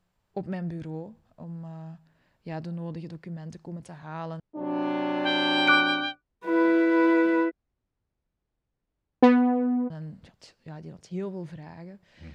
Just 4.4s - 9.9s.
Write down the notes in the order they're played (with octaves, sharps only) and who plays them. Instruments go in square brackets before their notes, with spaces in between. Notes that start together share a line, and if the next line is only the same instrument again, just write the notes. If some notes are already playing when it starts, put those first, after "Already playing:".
[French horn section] C3 F#3 D4
[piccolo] G5
[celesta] D6 F#6 D7
[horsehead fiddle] E4 B4
[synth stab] B3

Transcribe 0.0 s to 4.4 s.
op mijn bureau om... Uh, ja, de nodige documenten komen te halen.